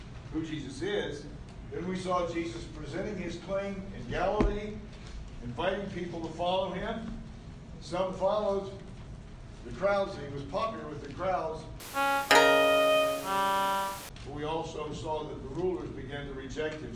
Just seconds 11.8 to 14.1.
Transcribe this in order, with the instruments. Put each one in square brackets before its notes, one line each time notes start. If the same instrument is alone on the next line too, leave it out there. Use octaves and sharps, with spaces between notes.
[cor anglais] C#4
[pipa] C#3 A#4 [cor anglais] D#5
[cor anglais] G3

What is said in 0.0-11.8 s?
who Jesus is. Then we saw Jesus presenting his claim in Galilee, inviting people to follow him. Some followed the crowds. He was popular with the crowds,